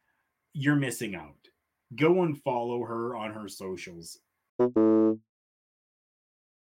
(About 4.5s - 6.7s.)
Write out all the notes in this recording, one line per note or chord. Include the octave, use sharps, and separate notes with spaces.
B2
A2